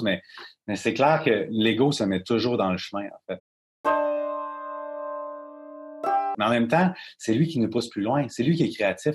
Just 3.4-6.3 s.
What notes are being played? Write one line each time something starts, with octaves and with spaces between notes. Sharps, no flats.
D4 C5 D#5
G4 E5